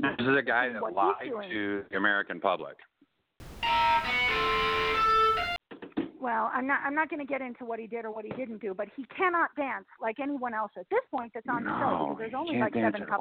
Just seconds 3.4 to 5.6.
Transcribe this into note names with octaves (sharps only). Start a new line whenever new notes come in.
E5 A#5
B3
A4 C5
A4
F5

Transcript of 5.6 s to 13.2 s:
Well, I'm not. I'm not going to get into what he did or what he didn't do, but he cannot dance like anyone else at this point that's on no, the show because there's only like seven couples.